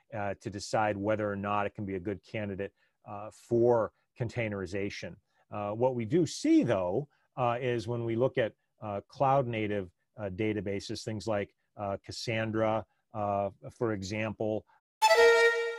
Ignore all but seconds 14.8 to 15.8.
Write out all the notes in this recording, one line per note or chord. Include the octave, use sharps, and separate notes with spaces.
A5
E5
A#4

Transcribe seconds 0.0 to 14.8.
uh, to decide whether or not it can be a good candidate uh, for containerization. Uh, what we do see, though, uh, is when we look at cloud native databases, things like Cassandra, for example,